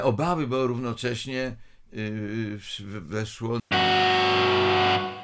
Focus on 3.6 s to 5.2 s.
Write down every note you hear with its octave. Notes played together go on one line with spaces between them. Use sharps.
G2 F#4